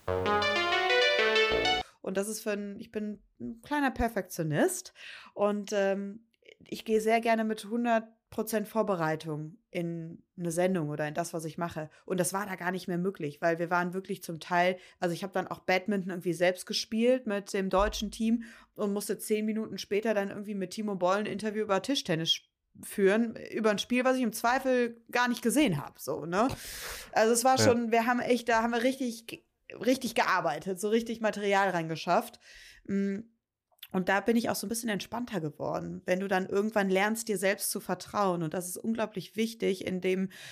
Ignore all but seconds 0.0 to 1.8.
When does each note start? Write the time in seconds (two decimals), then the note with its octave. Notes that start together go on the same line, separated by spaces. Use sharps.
0.08 F#2
0.26 G#3
0.42 D5
0.56 F4
0.72 F#4
0.90 B4
1.01 D5
1.19 A3
1.35 A4
1.51 A#1
1.65 F#5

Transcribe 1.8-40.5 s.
und das ist für ein, ich bin ein kleiner Perfektionist und ähm, ich gehe sehr gerne mit 100 Prozent Vorbereitung in eine Sendung oder in das, was ich mache. Und das war da gar nicht mehr möglich, weil wir waren wirklich zum Teil, also ich habe dann auch Badminton irgendwie selbst gespielt mit dem deutschen Team und musste zehn Minuten später dann irgendwie mit Timo Boll ein Interview über Tischtennis führen, über ein Spiel, was ich im Zweifel gar nicht gesehen habe. So, ne? Also es war schon, ja. wir haben echt, da haben wir richtig, richtig gearbeitet, so richtig Material reingeschafft. Mm, und da bin ich auch so ein bisschen entspannter geworden, wenn du dann irgendwann lernst, dir selbst zu vertrauen. Und das ist unglaublich wichtig in dem